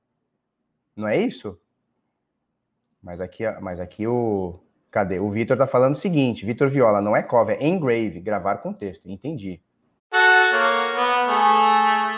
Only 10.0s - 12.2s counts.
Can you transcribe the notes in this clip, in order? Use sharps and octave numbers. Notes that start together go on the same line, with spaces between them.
F#4 A4 F#5
A#3 C#5
B3
A3 G#4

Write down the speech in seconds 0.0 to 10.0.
Não é isso? Mas aqui, mas aqui o, Cadê? O Vitor tá falando o seguinte: Vitor Viola, não é cover, é engrave, gravar com texto. Entendi.